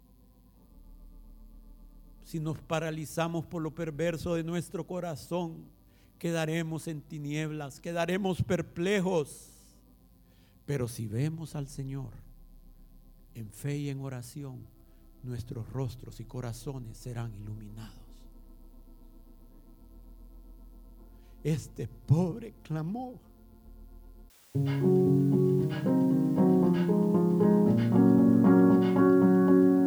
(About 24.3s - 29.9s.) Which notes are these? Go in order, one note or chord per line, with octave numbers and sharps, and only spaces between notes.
C#3
F#3 C#4 F#4
C#3
F#3 C#4 F#4
D#3
F#3 C4 D#4
D#3
F#3 C4 D#4
F3
G#3 D#4
F3
G#3 D#4
A#2
F#3 A#3 C#4
A#2
F#3 A#3 C#4
F#3
C#4 F#4
F#3
C#4 F#4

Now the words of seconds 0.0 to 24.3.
si nos paralizamos por lo perverso de nuestro corazón, quedaremos en tinieblas, quedaremos perplejos. Pero si vemos al Señor en fe y en oración, nuestros rostros y corazones serán iluminados. Este pobre clamó